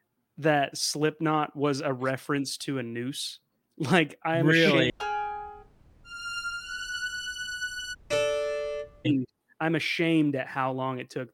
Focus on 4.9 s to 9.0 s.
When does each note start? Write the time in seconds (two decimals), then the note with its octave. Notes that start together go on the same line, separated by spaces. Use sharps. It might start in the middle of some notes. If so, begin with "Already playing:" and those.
5.00 G#4 G5 G#5 F6
6.04 F6
6.59 F#6
8.11 D4 A4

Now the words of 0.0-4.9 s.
that Slipknot was a reference to a noose. Like I'm Really?